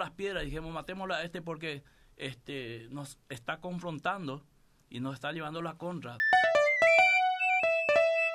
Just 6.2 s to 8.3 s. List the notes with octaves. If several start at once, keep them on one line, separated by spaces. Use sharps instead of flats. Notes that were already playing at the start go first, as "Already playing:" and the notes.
Already playing: A6
F#5
E5
D5
C7
B6
E5
D7
F#5
E7
D7
E5 E7
D5
E5
E7